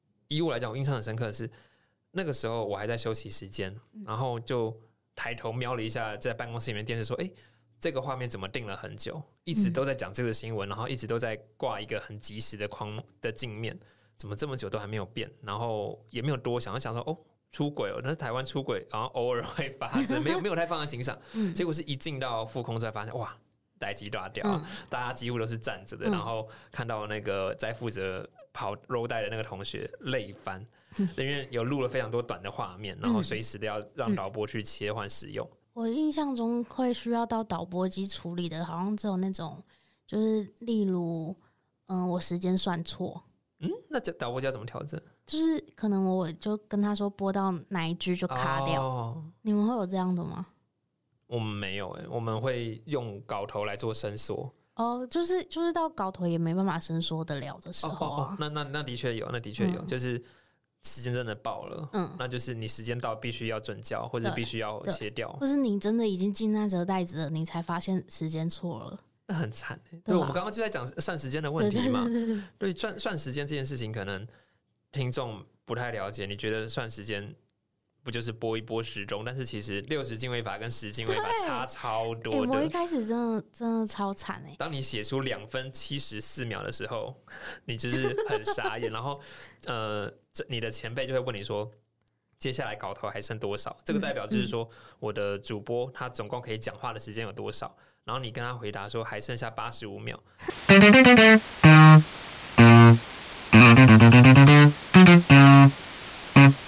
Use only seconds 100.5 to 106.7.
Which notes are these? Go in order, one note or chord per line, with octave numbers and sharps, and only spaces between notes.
G3
G#3
C4
B3
A3
D#3
A#2
A2
B2
A#2
C3
A2
A#2
B2
C3
C#3
D3
F#3
F3
C#3
C#3